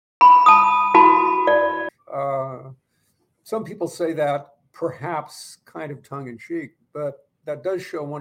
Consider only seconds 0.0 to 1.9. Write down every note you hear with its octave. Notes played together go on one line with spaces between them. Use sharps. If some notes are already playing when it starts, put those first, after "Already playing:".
B5
A5 D#6
E4 F#4 A5 B5
D5